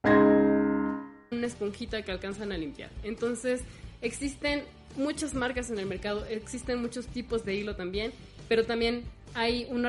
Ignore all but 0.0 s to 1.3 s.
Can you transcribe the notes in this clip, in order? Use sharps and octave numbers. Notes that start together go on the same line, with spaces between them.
C#2 D#4 C6 G#6 A#6